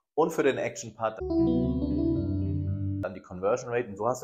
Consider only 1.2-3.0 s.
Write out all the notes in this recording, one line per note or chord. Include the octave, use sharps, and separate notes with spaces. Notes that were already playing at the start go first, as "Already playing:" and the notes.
Already playing: D2 F#4
E4
C3 F#3
B3
D2 C4
D4
C3 G3
E4
F#2 D4
D3 G3
G2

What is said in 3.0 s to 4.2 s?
dann die Conversion Rate. Und so hast